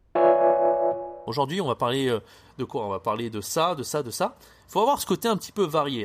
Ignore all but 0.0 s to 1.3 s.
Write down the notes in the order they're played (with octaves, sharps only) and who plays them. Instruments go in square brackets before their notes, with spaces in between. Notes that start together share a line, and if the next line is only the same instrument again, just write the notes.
[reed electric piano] F4 B4 C#5 D5 E5 G#5